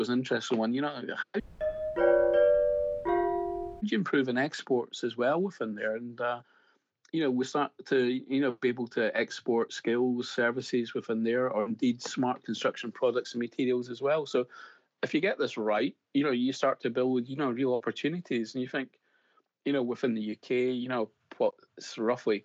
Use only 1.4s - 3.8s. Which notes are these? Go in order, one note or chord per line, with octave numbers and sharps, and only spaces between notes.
D#5
F4 B4 C#5 D5 G5
B4 D5
F4 G4 F5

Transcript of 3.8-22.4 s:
do you improve in exports as well within there? And, uh, you know, we start to, you know, be able to export skills, services within there, or indeed smart construction products and materials as well. So if you get this right, you know, you start to build, you know, real opportunities. And you think, you know, within the UK, you know, what it's roughly,